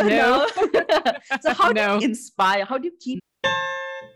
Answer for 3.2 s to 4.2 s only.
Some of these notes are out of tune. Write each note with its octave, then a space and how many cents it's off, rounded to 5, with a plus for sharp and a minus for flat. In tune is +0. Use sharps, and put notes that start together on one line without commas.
C5 +40 A5 +15